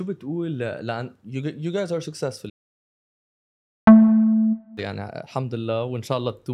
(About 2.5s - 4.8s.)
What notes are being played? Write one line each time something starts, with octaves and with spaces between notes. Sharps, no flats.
A3